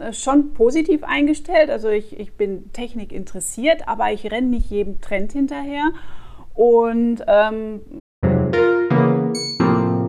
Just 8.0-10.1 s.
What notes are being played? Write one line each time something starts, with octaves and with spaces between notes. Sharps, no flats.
F2 G#2 C3 F#3
F4 A#4
C#3 E3 A#3 B3
C#7
A2 C3 F3 A#3 C4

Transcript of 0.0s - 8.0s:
schon positiv eingestellt. Also ich, ich bin Technik interessiert, aber ich renne nicht jedem Trend hinterher. Und ähm,